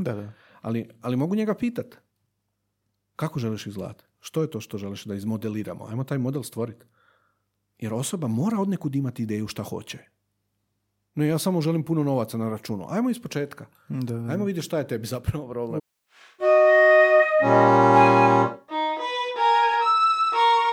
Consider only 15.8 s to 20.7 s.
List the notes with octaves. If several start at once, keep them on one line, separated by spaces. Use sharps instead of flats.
F#4 D#5
A#2 G3 C#4
G#5
D#4
B4
A#4 G#5
E6
A#4 C#6